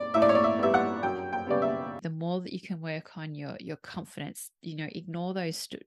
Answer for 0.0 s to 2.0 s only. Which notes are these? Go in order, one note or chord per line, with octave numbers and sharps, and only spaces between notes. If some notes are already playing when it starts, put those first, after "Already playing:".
Already playing: D5
A2 E5
D5
C#5
D5
E5
G3 B3 E5
F#5
F#2 G5
G5
C#3 G3 B3 D5
E5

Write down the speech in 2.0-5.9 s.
The more that you can work on your your confidence you know ignore those st-